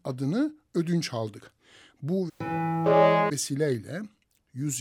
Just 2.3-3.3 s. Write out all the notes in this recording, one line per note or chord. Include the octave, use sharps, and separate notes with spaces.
E3
G#3 G#4 C#5 D5